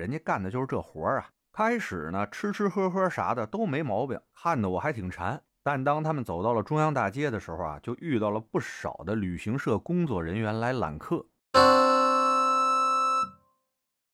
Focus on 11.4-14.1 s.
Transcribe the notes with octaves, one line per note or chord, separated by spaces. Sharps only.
C4 D4 F#4 E6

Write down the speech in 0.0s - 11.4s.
人家干的就是这活啊。开始呢吃吃喝喝啥的都没毛病，看得我还挺馋。但当他们走到了中央大街的时候啊，就遇到了不少的旅行社工作人员来揽客。